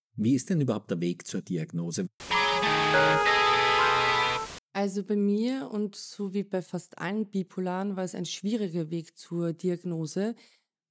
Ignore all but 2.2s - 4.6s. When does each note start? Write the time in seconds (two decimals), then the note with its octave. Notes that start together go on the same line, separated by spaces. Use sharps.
2.31 G#4 C#5 A#5 B5 D6
2.63 D#3 A3
2.94 A#4 C#5 F#6 G#6
3.26 A4 B4 D#5 G#6 A#6
3.79 C6 F6 G6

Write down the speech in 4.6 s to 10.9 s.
Also bei mir und so wie bei fast allen Bipolaren war es ein schwieriger Weg zur Diagnose,